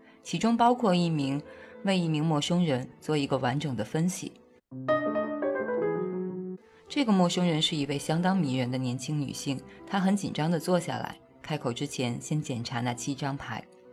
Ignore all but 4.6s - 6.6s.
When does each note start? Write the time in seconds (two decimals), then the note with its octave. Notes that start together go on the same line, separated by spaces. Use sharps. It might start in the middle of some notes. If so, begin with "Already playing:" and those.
4.71 C3
4.88 D4 D#5
5.06 A3
5.15 D#5
5.24 D4
5.42 G4 C#5
5.55 C5
5.60 A3
5.68 B4
5.77 E3 G#4
5.95 F#3
6.13 F#3
6.30 F#3